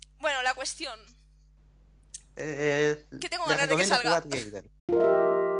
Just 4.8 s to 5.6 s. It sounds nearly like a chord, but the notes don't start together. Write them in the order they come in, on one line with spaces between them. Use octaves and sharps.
F4 A#4 D#5 E5 G4